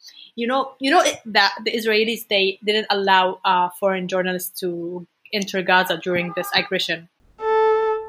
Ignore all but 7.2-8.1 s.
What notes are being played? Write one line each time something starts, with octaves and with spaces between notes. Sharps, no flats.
A4